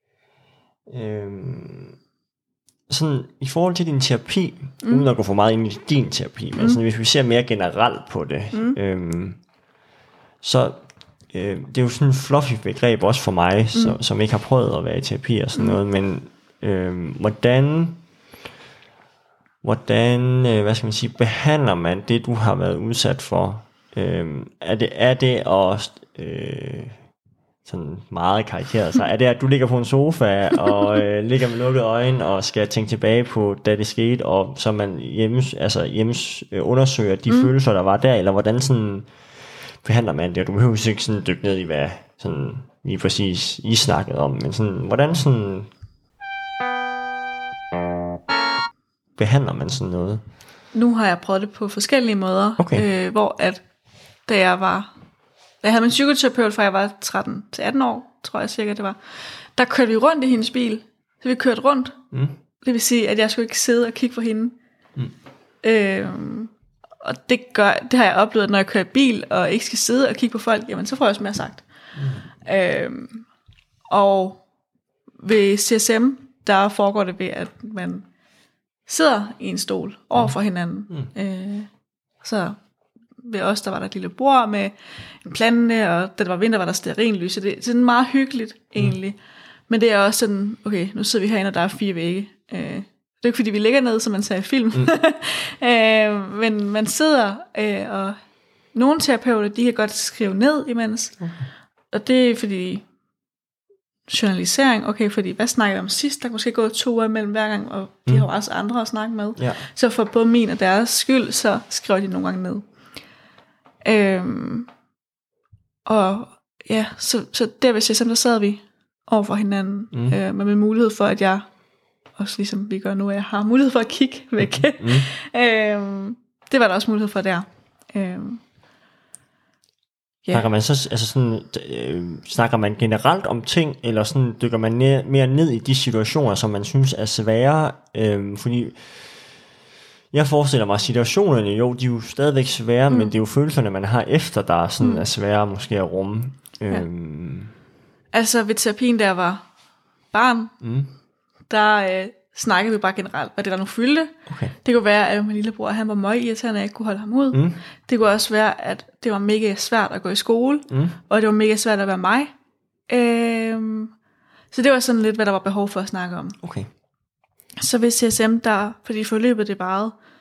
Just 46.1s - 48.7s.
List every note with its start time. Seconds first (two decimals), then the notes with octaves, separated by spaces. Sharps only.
46.22 G5
46.60 B3
47.72 F2
48.29 F3 A3 A#3 C#4 A4 A#5 C#6 F6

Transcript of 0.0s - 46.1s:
Øhm, sådan i forhold til din terapi, mm. uden at gå for meget ind i din terapi, men sådan, hvis vi ser mere generelt på det, mm. øhm, så øh, det er jo sådan et fluffy begreb også for mig, mm. så, som ikke har prøvet at være i terapi og sådan mm. noget, men øh, hvordan hvordan, øh, hvad skal man sige, behandler man det, du har været udsat for? Øh, er, det, er det at, øh, sådan meget karikeret sig, er det, at du ligger på en sofa og øh, ligger med lukkede øjne og skal tænke tilbage på, da det skete, og så man hjemmes, altså hjemmes øh, undersøger de mm. følelser, der var der, eller hvordan sådan behandler man det? Du behøver ikke sådan dykke ned i, hvad sådan lige præcis I snakkede om, men sådan, hvordan sådan